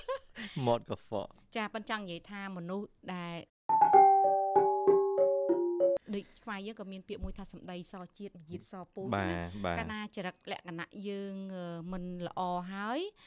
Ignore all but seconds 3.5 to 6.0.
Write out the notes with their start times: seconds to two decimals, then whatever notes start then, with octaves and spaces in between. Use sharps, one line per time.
3.69 A5
3.81 G#5
3.93 G4 G5
4.24 D5
4.56 G4 G#5
4.88 G4
5.18 C#5
5.49 F4
5.80 C#5